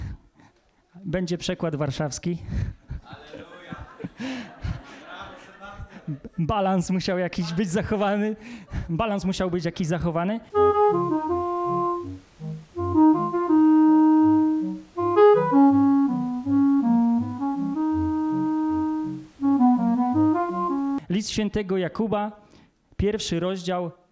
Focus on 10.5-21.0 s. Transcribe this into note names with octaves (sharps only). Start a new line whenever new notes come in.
F2 G#4
G#4
C#3 F3 F4
D#4
F2 F4
C#3 F3
F#2
D#3 G#3
F#2 F4
D#4
D#3 G#3 F4
F4
G#2 D#4
F#3
G#2
F#3
G#2 F4
G#4
D#3 F#3 B4
C#4
G#2 C#4
D#3 F#3 B3
G#2 C#4
F3 G#3 A#3
G#2 B3
C#4
F3 G#3 C#4
D#4
F2
C#3 F#3
F2
C#3 F#3
G#2 C#4
B3
F#3 A#3
B3
G#2 D#4
F4
F#3 F4
C#4